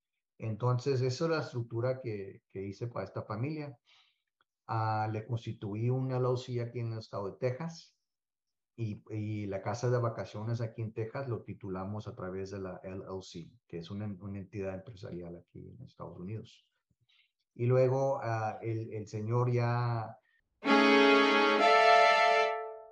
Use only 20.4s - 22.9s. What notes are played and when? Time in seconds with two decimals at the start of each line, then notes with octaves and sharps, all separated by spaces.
20.64 A3 C#4 D#4 G#4
21.59 A4 D5 E5 F5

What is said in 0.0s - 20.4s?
Entonces, esa es la estructura que, que hice para esta familia. Ah, le constituí un LLC aquí en el estado de Texas y, y, la casa de vacaciones aquí en Texas lo titulamos a través de la LLC, que es una, una entidad empresarial aquí en Estados Unidos. Y luego ah, el, el señor ya